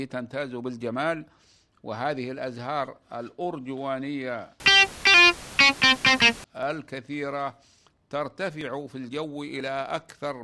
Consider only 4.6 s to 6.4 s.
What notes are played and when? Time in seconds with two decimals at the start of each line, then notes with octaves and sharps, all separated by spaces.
4.67 G4
5.07 G4
5.14 F4
5.60 C#4
5.83 C4
6.06 C4
6.22 A#3